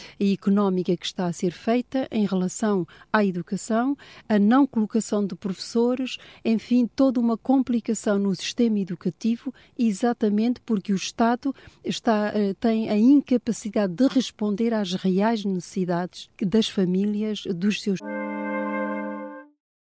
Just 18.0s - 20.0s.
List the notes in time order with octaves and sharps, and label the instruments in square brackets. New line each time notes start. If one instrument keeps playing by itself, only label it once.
[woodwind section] G#3 [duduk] D4 [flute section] C5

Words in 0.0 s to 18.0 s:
e económica que está a ser feita em relação à educação, a não colocação de professores, enfim, toda uma complicação no sistema educativo, exatamente porque o Estado está, uh, tem a incapacidade de responder às reais necessidades das famílias, dos seus